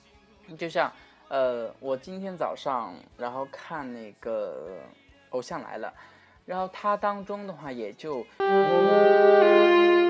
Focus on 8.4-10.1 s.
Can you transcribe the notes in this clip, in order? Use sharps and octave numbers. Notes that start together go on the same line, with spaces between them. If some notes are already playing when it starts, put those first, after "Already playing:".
Already playing: G4
G3
D#3
F3
G3
G#3
F4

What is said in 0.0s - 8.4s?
就像呃，我今天早上然后看那个《偶像来了》，然后它当中的话也就